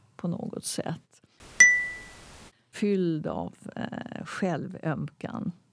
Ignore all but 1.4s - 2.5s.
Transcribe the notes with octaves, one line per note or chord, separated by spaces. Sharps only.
B6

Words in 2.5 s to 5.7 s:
Fylld av eh, självömkan.